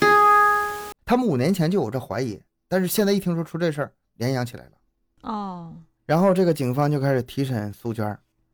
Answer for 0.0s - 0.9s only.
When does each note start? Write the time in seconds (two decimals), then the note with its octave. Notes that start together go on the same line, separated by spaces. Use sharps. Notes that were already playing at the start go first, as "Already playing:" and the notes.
0.02 G#4